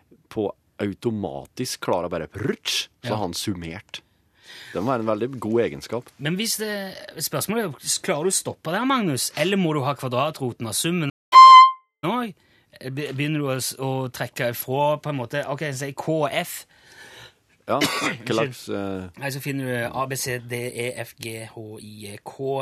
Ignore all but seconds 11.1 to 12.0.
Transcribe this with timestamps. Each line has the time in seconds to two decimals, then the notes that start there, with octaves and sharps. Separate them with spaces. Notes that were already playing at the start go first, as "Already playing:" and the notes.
11.33 C6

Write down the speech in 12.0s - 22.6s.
òg? Begynner du å, trekke ifra på en måte Ok, si KF. Ja, hva slags uh... Nei, Så finner du A, B, C, D, E, F, G, H, I, E, K.